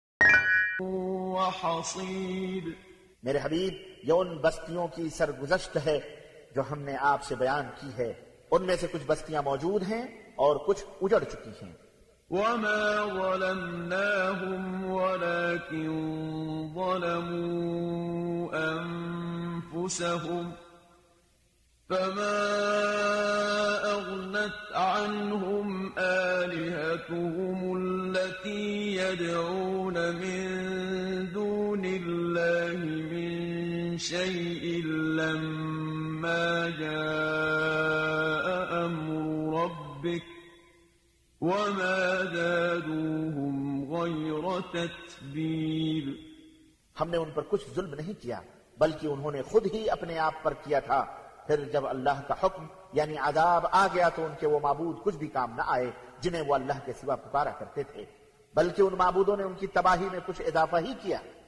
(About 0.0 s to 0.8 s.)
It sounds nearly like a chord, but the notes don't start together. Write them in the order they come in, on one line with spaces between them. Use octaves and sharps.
A#6 G#6 D7 F#6